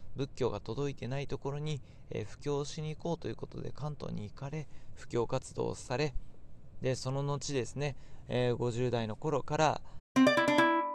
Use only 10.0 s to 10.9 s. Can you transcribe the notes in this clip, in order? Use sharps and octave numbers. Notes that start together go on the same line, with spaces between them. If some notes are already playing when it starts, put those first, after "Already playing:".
C4
D5
E4
D4
E4